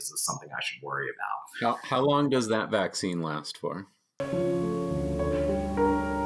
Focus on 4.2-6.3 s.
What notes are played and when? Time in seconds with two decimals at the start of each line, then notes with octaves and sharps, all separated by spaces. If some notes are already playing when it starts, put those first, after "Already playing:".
Already playing: C#3 C#5
4.33 F3
4.61 A3
4.90 D2
5.19 D3 C#5
5.48 G3
5.77 D4 A#4